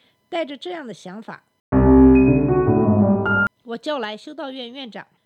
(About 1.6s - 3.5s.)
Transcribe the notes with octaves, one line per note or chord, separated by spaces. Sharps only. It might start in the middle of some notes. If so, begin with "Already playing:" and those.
C2
D#7
D3
F#4
A2
G#2
G3
F6